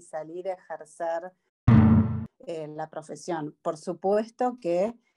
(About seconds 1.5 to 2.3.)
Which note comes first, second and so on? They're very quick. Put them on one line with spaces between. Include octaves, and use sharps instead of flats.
A#2 A3 D3 F#2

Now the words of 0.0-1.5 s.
salir a ejercer